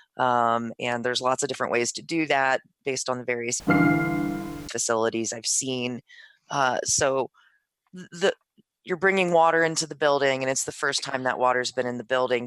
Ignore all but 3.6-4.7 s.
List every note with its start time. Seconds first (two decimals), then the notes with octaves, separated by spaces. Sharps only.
3.67 G2 D3 E3 F5 F6 C7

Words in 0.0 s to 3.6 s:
Um, and there's lots of different ways to do that based on the various